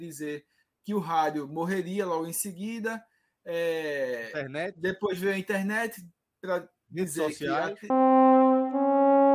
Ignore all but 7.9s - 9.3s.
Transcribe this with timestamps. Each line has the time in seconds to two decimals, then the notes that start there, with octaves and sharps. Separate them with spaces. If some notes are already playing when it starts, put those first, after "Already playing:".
Already playing: C4
8.74 C#4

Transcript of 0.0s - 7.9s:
dizer que o rádio morreria logo em seguida, é, depois veio a internet para dizer que a,